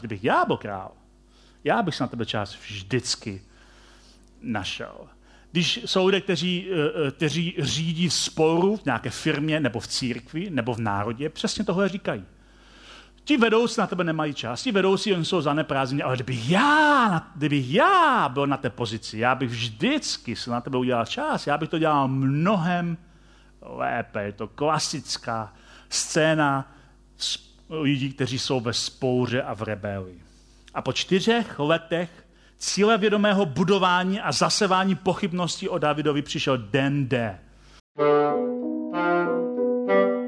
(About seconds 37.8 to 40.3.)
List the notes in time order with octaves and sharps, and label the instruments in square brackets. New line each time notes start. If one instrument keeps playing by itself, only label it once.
[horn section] D3 [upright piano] G#4
[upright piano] B3
D#4
[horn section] F3 [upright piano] D#4
[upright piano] B3
B3
[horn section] G3 [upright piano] B3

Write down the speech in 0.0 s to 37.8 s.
Kdybych já byl král, já bych na tebe čas vždycky našel. Když jsou lidé, kteří, eh, eh, kteří řídí sporu v nějaké firmě, nebo v církvi, nebo v národě, přesně tohle říkají. Ti vedoucí na tebe nemají čas, ti vedoucí oni jsou zaneprázdněni, ale kdybych já, kdybych já byl na té pozici, já bych vždycky se na tebe udělal čas, já bych to dělal mnohem lépe. Je to klasická scéna lidí, kteří jsou ve spouře a v rebelii. A po čtyřech letech cílevědomého budování a zasevání pochybností o Davidovi přišel den D.